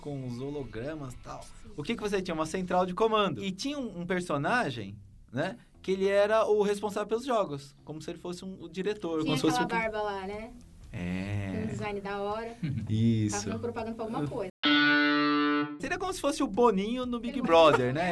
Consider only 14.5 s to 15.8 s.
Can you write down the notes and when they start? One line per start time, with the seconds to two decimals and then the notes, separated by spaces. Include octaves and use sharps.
14.65 D3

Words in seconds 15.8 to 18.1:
Seria como se fosse o Boninho no Big Brother, né?